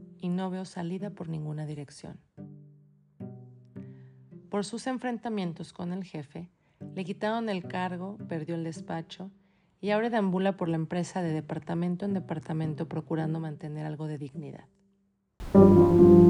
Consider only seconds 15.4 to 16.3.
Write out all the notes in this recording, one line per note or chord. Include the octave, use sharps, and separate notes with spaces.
G2 F3 G3
F3
G2 F3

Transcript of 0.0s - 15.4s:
y no veo salida por ninguna dirección. Por sus enfrentamientos con el jefe, le quitaron el cargo, perdió el despacho y ahora deambula por la empresa de departamento en departamento procurando mantener algo de dignidad.